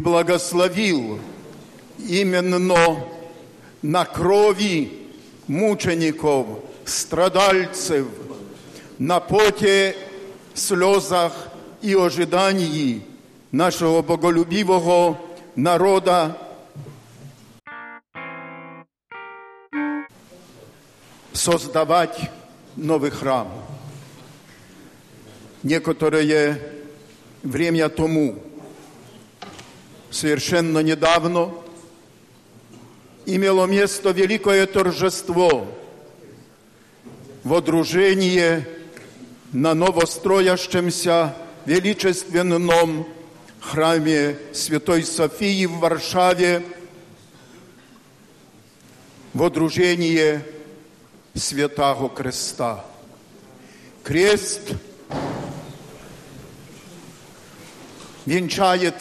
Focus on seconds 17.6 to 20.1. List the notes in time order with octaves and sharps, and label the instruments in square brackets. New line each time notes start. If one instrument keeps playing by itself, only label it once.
[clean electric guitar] A#3 D4
E3 C4 C#4
G4 A#4
[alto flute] D4 [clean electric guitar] A#4 C#5 G5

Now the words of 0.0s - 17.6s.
благословил именно на крови мучеников, страдальцев, на поте, слезах и ожидании нашего боголюбивого народа